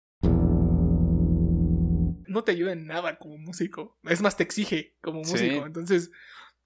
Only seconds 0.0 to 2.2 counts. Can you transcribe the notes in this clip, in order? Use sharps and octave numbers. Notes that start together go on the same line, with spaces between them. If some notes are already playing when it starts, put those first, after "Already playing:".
E1 A#1 E2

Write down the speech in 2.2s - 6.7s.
no te ayuda en nada como músico. Es más, te exige como músico. Entonces,